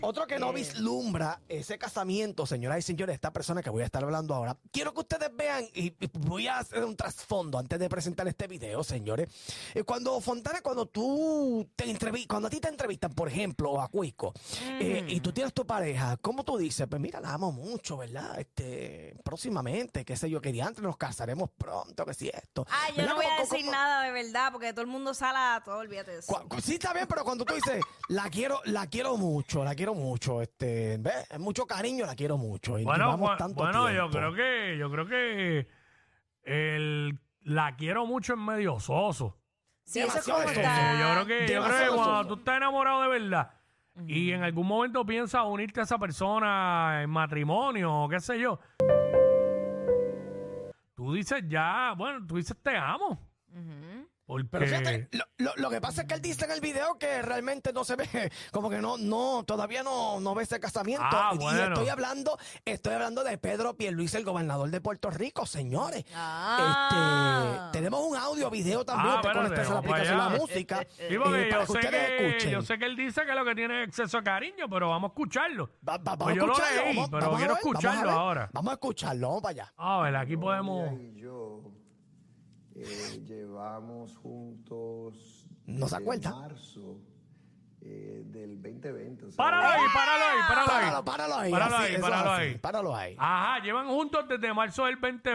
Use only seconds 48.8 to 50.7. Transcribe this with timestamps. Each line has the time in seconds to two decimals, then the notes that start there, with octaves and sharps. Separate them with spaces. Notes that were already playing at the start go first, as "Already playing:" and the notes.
Already playing: G2 D3 C5
48.89 D5
49.14 C5
49.88 B4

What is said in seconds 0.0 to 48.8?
Otro que no vislumbra ese casamiento, señoras y señores, esta persona que voy a estar hablando ahora. Quiero que ustedes vean, y y voy a hacer un trasfondo antes de presentar este video, señores. Eh, Cuando Fontana, cuando tú te entrevistas, cuando a ti te entrevistan, por ejemplo, o a Cuico, eh, y tú tienes tu pareja, ¿cómo tú dices? Pues mira, la amo mucho, ¿verdad? Este, próximamente, qué sé yo, que diantre nos casaremos pronto, que si esto. Ah, yo ¿Verdad? no voy a ¿Cómo- decir cómo- nada de verdad porque todo el mundo sale a todo, olvídate de eso. Cu- Sí, está bien, pero cuando tú dices, la quiero, la quiero mucho, la quiero mucho, este, ¿ves? Es mucho cariño, la quiero mucho. Y bueno, llevamos tanto bueno, yo creo que, yo creo que el la quiero mucho en medio soso. Sí, eso es demasiado como. Eh, yo creo que, yo creo que Demasiado cuando soso. tú estás enamorado de verdad y en algún momento piensas unirte a esa persona en matrimonio o qué sé yo,